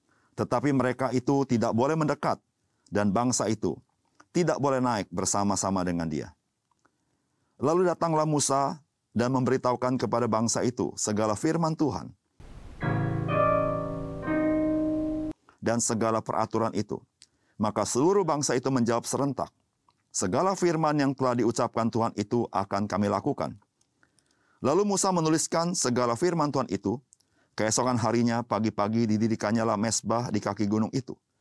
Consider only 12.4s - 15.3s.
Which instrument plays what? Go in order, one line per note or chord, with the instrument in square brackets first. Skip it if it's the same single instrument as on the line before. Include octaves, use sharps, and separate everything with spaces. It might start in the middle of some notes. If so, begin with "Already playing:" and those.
[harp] A1 C#3 G#6 B6 C7
C#4 D4 D5 D#5
C4 D#4